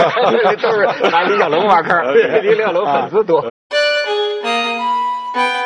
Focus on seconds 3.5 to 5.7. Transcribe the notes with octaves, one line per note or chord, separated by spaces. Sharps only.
D5 F#6
G#4
A#3 D#6
B5
B3 G5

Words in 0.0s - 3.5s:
都是拿李小龙挖坑，李小龙粉丝多。